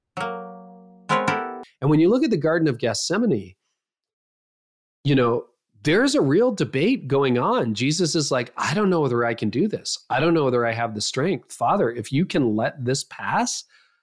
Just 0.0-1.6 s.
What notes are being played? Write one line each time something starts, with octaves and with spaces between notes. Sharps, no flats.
F#3 A#3
G#3 B3 C4 A#4 B4 C#5
B3 E4 G4 A4 A#4 F#5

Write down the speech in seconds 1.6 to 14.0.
And when you look at the Garden of Gethsemane, you know, there's a real debate going on. Jesus is like, I don't know whether I can do this. I don't know whether I have the strength. Father, if you can let this pass,